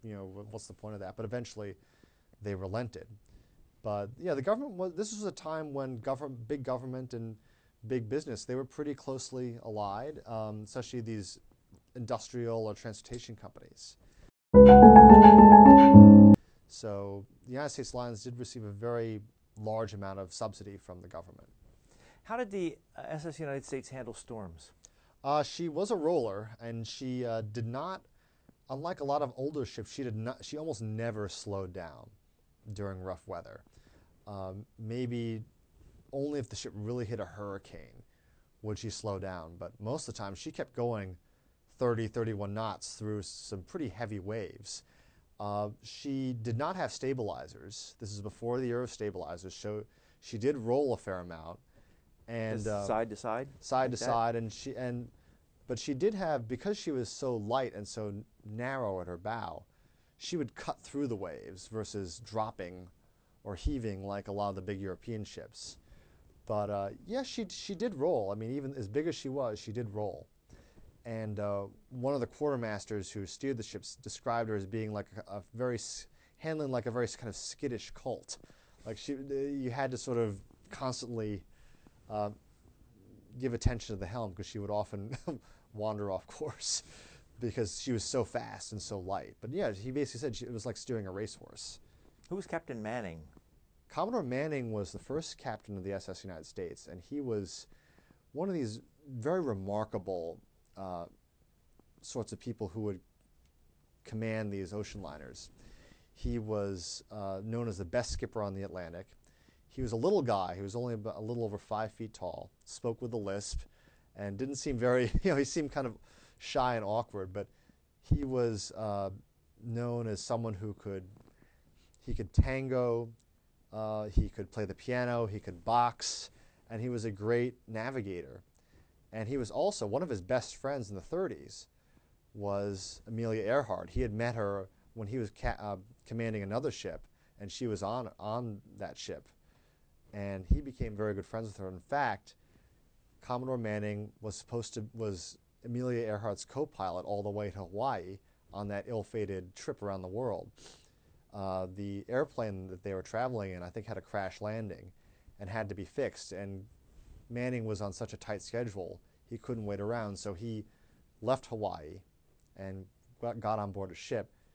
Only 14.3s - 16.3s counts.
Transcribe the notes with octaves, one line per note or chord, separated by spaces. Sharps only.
C#2 B4
F#5
A3 G#5
G#5
G#3 A5
G#5
G#3 A5
G#5
C#4 A5
G#2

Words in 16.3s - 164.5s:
So the United States Lines did receive a very large amount of subsidy from the government. How did the uh, SS United States handle storms? Uh, she was a roller, and she uh, did not, unlike a lot of older ships, she did not. She almost never slowed down during rough weather. Um, maybe only if the ship really hit a hurricane would she slow down. But most of the time, she kept going 30, 31 knots through some pretty heavy waves. Uh, she did not have stabilizers. This is before the era of stabilizers. So she did roll a fair amount, and uh, side to side, side like to that? side, and she and but she did have because she was so light and so narrow at her bow, she would cut through the waves versus dropping or heaving like a lot of the big European ships. But uh, yeah, she she did roll. I mean, even as big as she was, she did roll. And uh, one of the quartermasters who steered the ships described her as being like a, a very handling like a very kind of skittish colt. Like she, you had to sort of constantly uh, give attention to the helm because she would often wander off course because she was so fast and so light. But yeah, he basically said she, it was like steering a racehorse. Who was Captain Manning? Commodore Manning was the first captain of the SS United States, and he was one of these very remarkable uh, sorts of people who would command these ocean liners. He was uh, known as the best skipper on the Atlantic. He was a little guy. He was only about a little over five feet tall. Spoke with a lisp, and didn't seem very. You know, he seemed kind of shy and awkward. But he was uh, known as someone who could he could tango, uh, he could play the piano, he could box, and he was a great navigator. And he was also one of his best friends in the 30s was Amelia Earhart. He had met her when he was uh, commanding another ship, and she was on on that ship. And he became very good friends with her. In fact, Commodore Manning was supposed to was Amelia Earhart's co-pilot all the way to Hawaii on that ill-fated trip around the world uh, the airplane that they were traveling in, I think, had a crash landing and had to be fixed. And Manning was on such a tight schedule, he couldn't wait around. So he left Hawaii and got on board a ship.